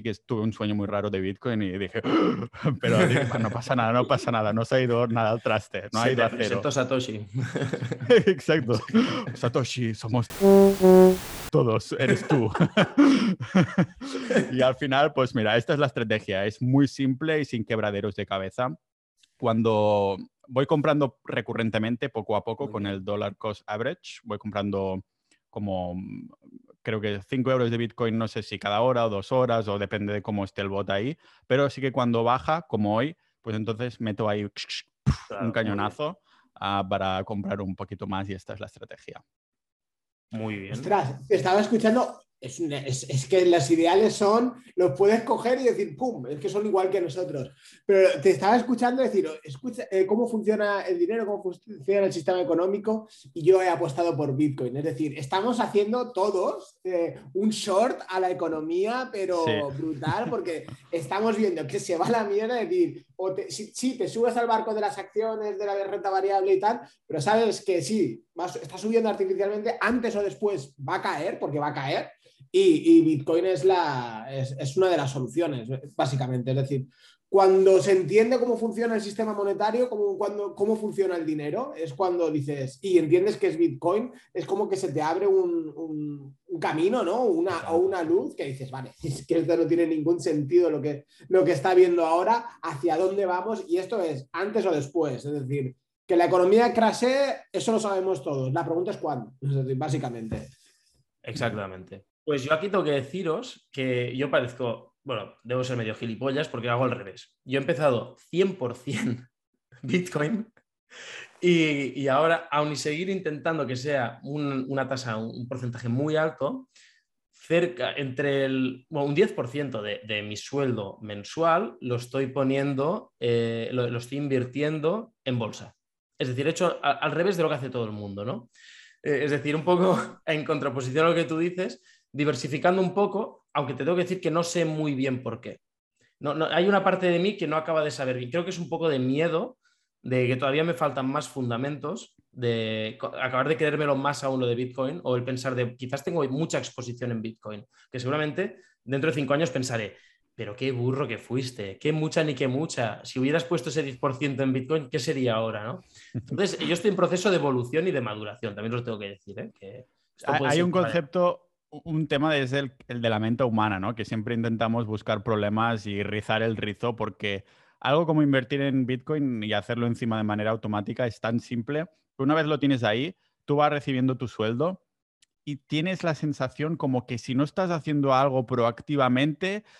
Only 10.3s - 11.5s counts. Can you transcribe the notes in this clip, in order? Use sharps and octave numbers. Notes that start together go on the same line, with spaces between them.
G3
F#3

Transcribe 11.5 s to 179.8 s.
todos, eres tú. y al final, pues mira, esta es la estrategia, es muy simple y sin quebraderos de cabeza. Cuando voy comprando recurrentemente, poco a poco, con el dollar cost average, voy comprando como creo que 5 euros de Bitcoin, no sé si cada hora o dos horas o depende de cómo esté el bot ahí, pero sí que cuando baja, como hoy, pues entonces meto ahí un cañonazo uh, para comprar un poquito más y esta es la estrategia. Muy bien. Ostras, estaba escuchando es, que las ideales son, los puedes coger y decir, ¡pum! Es que son igual que nosotros. Pero te estaba escuchando decir, escucha, eh, cómo funciona el dinero, cómo funciona el sistema económico, y yo he apostado por Bitcoin. Es decir, estamos haciendo todos eh, un short a la economía, pero brutal, porque estamos viendo que se va la mierda, es decir, o sí, te subes al barco de las acciones, de la renta variable y tal, pero sabes que sí, está subiendo artificialmente, antes o después va a caer, porque va a caer y, Bitcoin es, la, es, una de las soluciones, básicamente. Es decir, cuando se entiende cómo funciona el sistema monetario, cómo, cuando, cómo funciona el dinero, es cuando dices, y entiendes que es Bitcoin, es como que se te abre un, camino, ¿no? Una, o una luz que dices, vale, es que esto no tiene ningún sentido lo que, lo que está viendo ahora, hacia dónde vamos, y esto es antes o después. Es decir, que la economía crashe, eso lo sabemos todos. La pregunta es cuándo, es decir, básicamente. Exactamente. Pues yo aquí tengo que deciros que yo parezco, bueno, debo ser medio gilipollas porque hago al revés. Yo he empezado 100% Bitcoin y, ahora, aun y seguir intentando que sea una tasa, un porcentaje muy alto, cerca entre un 10% de, mi sueldo mensual lo estoy poniendo, eh, lo, estoy invirtiendo en bolsa. Es decir, hecho al, revés de lo que hace todo el mundo, ¿no? Eh, es decir, un poco en contraposición a lo que tú dices, diversificando un poco, aunque te tengo que decir que no sé muy bien por qué. No, hay una parte de mí que no acaba de saber bien. Creo que es un poco de miedo de que todavía me faltan más fundamentos, de acabar de creérmelo más a uno de Bitcoin o el pensar de quizás tengo mucha exposición en Bitcoin, que seguramente dentro de cinco años pensaré, pero qué burro que fuiste, qué mucha ni qué mucha. Si hubieras puesto ese 10% en Bitcoin, ¿qué sería ahora? ¿no? Entonces, yo estoy en proceso de evolución y de maduración, también os tengo que decir. ¿eh? Que hay un concepto un tema es el, de la mente humana, ¿no? Que siempre intentamos buscar problemas y rizar el rizo porque algo como invertir en Bitcoin y hacerlo encima de manera automática es tan simple una vez lo tienes ahí, tú vas recibiendo tu sueldo y tienes la sensación como que si no estás haciendo algo proactivamente,